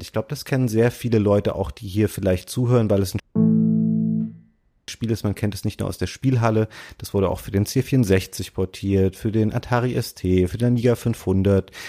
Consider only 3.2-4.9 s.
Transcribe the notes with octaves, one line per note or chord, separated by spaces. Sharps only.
A2 E3 A3